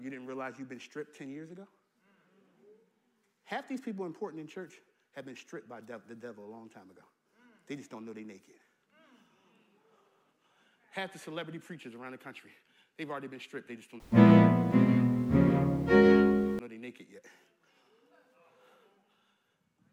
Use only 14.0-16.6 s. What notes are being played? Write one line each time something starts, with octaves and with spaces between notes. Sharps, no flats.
A#2 F3 G#3 B3 E4
B2 G#3 C4
D#2 C#3 F3
G#3 C#4 F#4 A#4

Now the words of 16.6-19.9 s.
know they're naked yet.